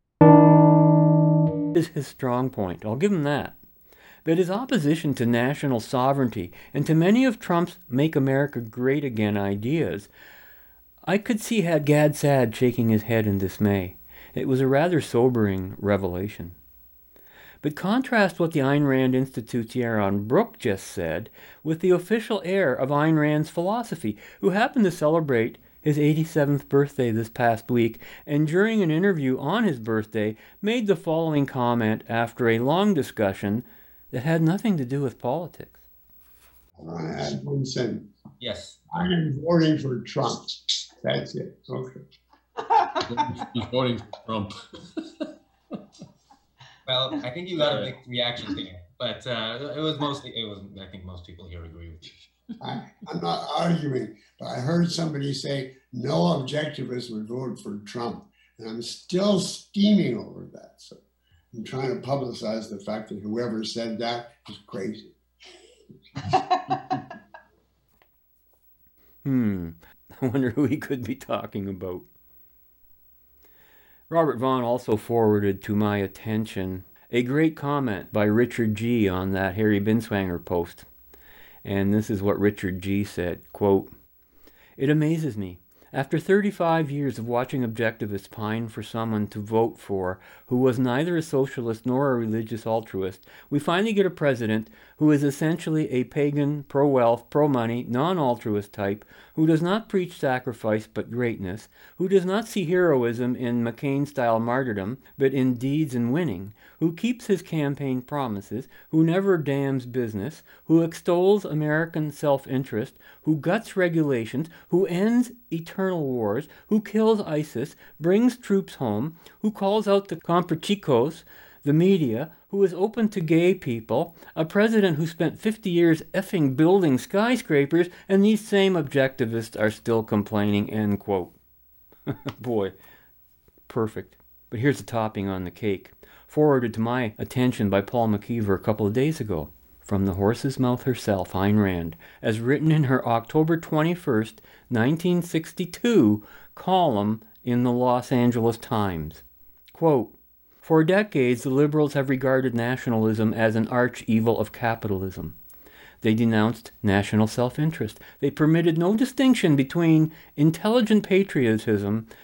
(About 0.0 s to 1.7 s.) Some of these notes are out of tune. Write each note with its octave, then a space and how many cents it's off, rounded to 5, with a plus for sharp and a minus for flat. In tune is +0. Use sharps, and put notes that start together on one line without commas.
D#3 +35 D4 +0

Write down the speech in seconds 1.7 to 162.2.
is his strong point. I'll give him that. But his opposition to national sovereignty and to many of Trump's Make America Great Again ideas, I could see had Gad Saad shaking his head in dismay. It was a rather sobering revelation. But contrast what the Ayn Rand Institute's Yaron Brook just said with the official heir of Ayn Rand's philosophy, who happened to celebrate his 87th birthday this past week, and during an interview on his birthday made the following comment after a long discussion that had nothing to do with politics. I want to add one sentence. Yes. I am voting for Trump. That's it. Okay. He's voting for Trump. well, I think you got a big reaction there, but uh, it was mostly it was. I think most people here agree with you. I, I'm not arguing, but I heard somebody say no objectivist would vote for Trump, and I'm still steaming over that. So I'm trying to publicize the fact that whoever said that is crazy. Hmm. I wonder who he could be talking about. Robert Vaughn also forwarded to my attention a great comment by Richard G. on that Harry Binswanger post. And this is what Richard G. said quote, It amazes me after 35 years of watching objectivists pine for someone to vote for who was neither a socialist nor a religious altruist, we finally get a president who is essentially a pagan, pro wealth, pro money, non altruist type, who does not preach sacrifice but greatness, who does not see heroism in McCain style martyrdom but in deeds and winning, who keeps his campaign promises, who never damns business, who extols American self interest, who guts regulations, who ends eternal wars, who kills ISIS, brings troops home, who calls out the comprachicos, the media, who is open to gay people, a president who spent 50 years effing building skyscrapers, and these same objectivists are still complaining, end quote. Boy, perfect. But here's the topping on the cake, forwarded to my attention by Paul McKeever a couple of days ago from the horse's mouth herself, Ayn Rand, as written in her October 21st, 1962 column in the Los Angeles Times. Quote, For decades, the liberals have regarded nationalism as an arch evil of capitalism. They denounced national self interest. They permitted no distinction between intelligent patriotism